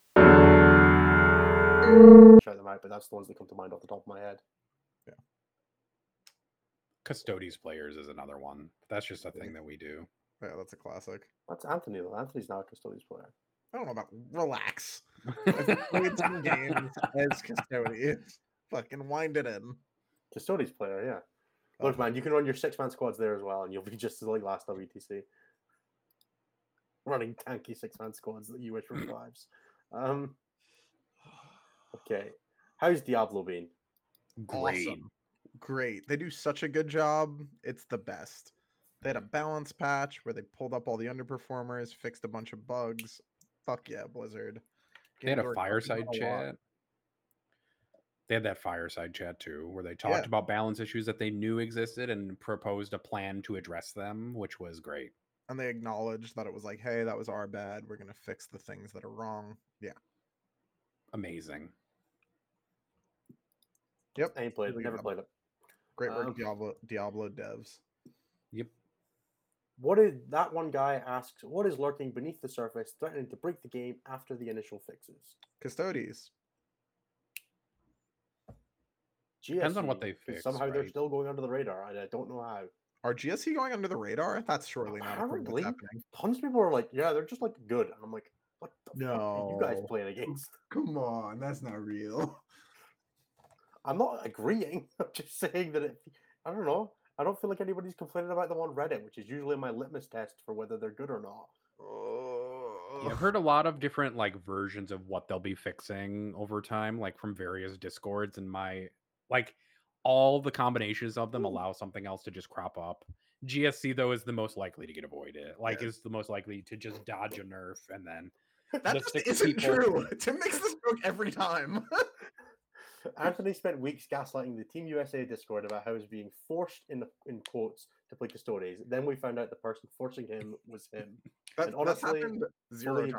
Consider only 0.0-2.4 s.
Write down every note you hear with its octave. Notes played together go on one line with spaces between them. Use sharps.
E2 D3 F#3
A3 A4 A#4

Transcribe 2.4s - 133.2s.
shout them out. But that's the ones that come to mind off the top of my head. Yeah. Custodes players is another one. That's just a thing that we do. Yeah, that's a classic. That's Anthony though. Anthony's not a Custodes player. I don't know about relax. I've played some games as custodians. Fucking wind it in. Custodes player, yeah. Look, man, you can run your six man squads there as well, and you'll be just as like last WTC. Running tanky six man squads that you wish were fives. Um, okay. How's Diablo been? Great. Awesome. Great. They do such a good job. It's the best. They had a balance patch where they pulled up all the underperformers, fixed a bunch of bugs. Fuck yeah, Blizzard. They had a fireside helped a lot. chat. They had that fireside chat too, where they talked Yeah. about balance issues that they knew existed and proposed a plan to address them, which was great. And they acknowledged that it was like, hey, that was our bad. We're gonna fix the things that are wrong. Yeah. Amazing. Yep. I ain't played it, never played it. Great work, Um, Diablo Diablo devs. Yep. What did that one guy asks? What is lurking beneath the surface, threatening to break the game after the initial fixes? Custodes. GSC, Depends on what they fix, Somehow they're still going under the radar, and I don't know how. Are GSC going under the radar? That's surely not a proof Apparently. Tons of people are like, "Yeah, they're just like good," and I'm like, "What the fuck are you guys playing against?" Come on, that's not real. I'm not agreeing. I'm just saying that it, I don't know. I don't feel like anybody's complaining about them on Reddit, which is usually my litmus test for whether they're good or not. Yeah, I've heard a lot of different like versions of what they'll be fixing over time, like from various discords. And my like all the combinations of them hmm. allow something else to just crop up. GSC though is the most likely to get avoided. Like Yeah. is the most likely to just dodge a nerf and then that the just isn't people- true. Tim makes this joke every time. Anthony spent weeks gaslighting the Team USA Discord about how he was being forced in in quotes to play Custodes. Then we found out the person forcing him was him. That, And that's honestly, happened zero times.